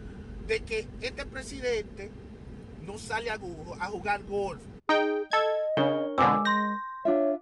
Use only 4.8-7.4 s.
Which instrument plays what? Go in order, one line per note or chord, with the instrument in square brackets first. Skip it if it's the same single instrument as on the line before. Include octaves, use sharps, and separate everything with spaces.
[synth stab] D#4 G5 [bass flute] G#4
[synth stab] A4 G#6 [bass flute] D#5
[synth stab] C#3 [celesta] D4 G7 [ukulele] A#4 C#5
[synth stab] F2 B2 D3 [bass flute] G#3 [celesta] G#5 D6 E6
[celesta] C6 G6 [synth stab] A#6
[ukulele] D4 F4 E5 [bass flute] C#5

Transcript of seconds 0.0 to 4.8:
de que este presidente no sale a, jugar golf